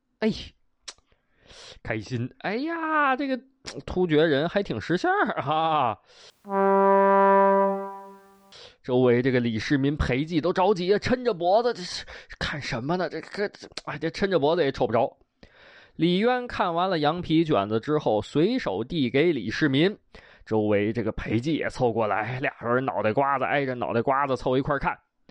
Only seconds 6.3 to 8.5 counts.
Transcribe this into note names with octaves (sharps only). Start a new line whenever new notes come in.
G3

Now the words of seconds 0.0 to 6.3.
哎，开心！哎呀，这个突厥人还挺识相哈。